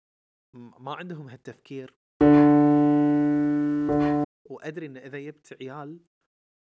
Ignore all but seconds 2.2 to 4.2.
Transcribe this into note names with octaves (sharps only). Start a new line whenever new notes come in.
D3
D3